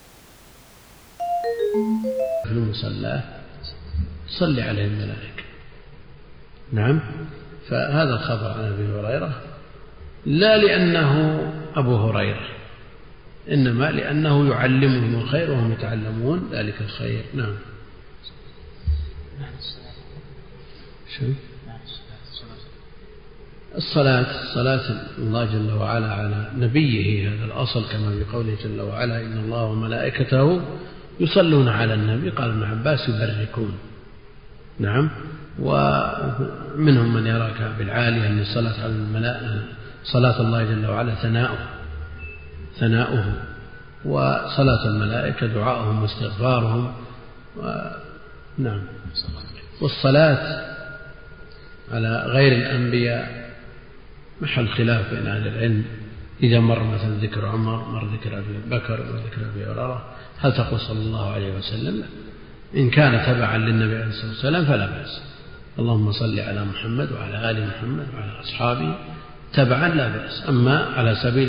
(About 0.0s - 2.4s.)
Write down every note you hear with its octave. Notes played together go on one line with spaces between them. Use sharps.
F5
A#4
G#4
A3
C5
E5